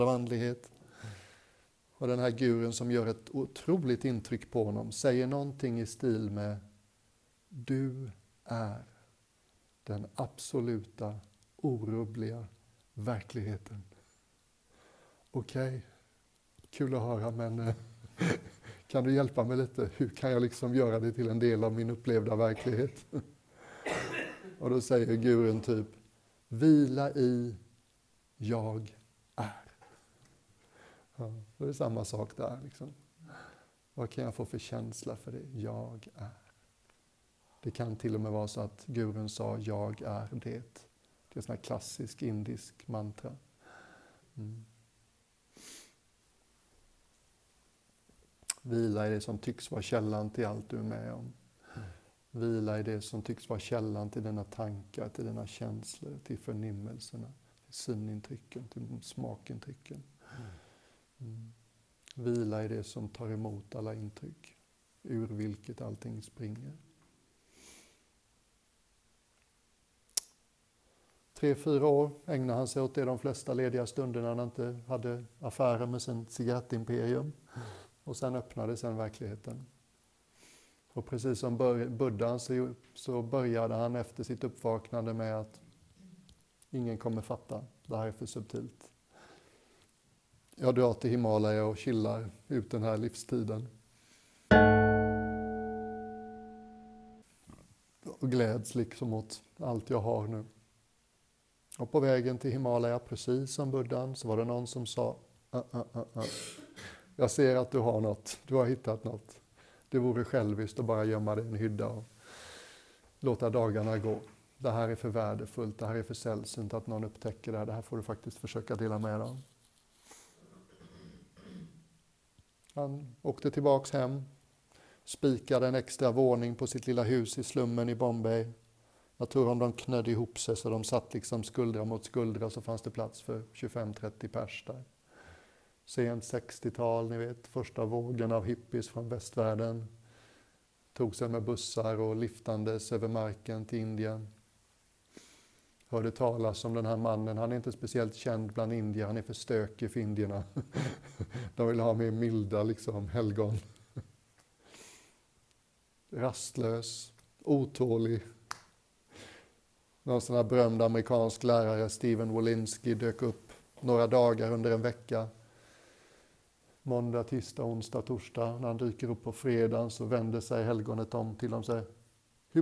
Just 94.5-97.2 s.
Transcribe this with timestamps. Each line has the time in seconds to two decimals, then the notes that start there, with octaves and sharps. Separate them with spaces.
94.51 B1 G#2 A3 D#4 C5 D#5 F#5 F#6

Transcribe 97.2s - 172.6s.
Och gläds liksom åt allt jag har nu. Och på vägen till Himalaya, precis som Buddhan, så var det någon som sa uh, uh, uh, Jag ser att du har något, du har hittat något. Det vore själviskt att bara gömma det i en hydda och låta dagarna gå. Det här är för värdefullt, det här är för sällsynt att någon upptäcker det här. Det här får du faktiskt försöka dela med dig av. Han åkte tillbaks hem, spikade en extra våning på sitt lilla hus i slummen i Bombay. Jag tror om de knödde ihop sig så de satt liksom skuldra mot skuldra så fanns det plats för 25-30 pers där sent 60-tal, ni vet, första vågen av hippies från västvärlden. Tog sig med bussar och liftandes över marken till Indien. Hörde talas om den här mannen, han är inte speciellt känd bland indier, han är för stökig för indierna. De vill ha mer milda liksom, helgon. Rastlös, otålig. Någon sån här berömd amerikansk lärare, Steven Wolinski, dök upp några dagar under en vecka måndag, tisdag, onsdag, torsdag. När han dyker upp på fredagen så vänder sig helgonet om till dem och säger Hur